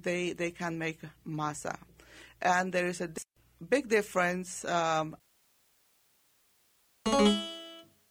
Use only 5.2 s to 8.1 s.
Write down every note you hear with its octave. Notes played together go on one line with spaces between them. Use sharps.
A3
C#4
G#3
E4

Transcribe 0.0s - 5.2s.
they, they can make masa. And there is a big difference, um,